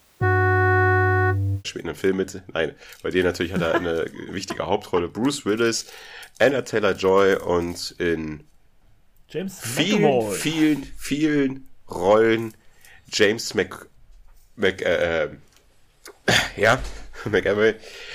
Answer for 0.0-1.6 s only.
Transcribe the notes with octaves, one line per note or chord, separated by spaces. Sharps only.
G2 F#4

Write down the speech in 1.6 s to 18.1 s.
spielt in einem Film mit. Nein, bei dem natürlich hat er eine wichtige Hauptrolle. Bruce Willis, Anna Taylor-Joy und in James vielen, McAvoy. vielen, vielen Rollen James Mc, Mc äh, äh, ja, McAvoy.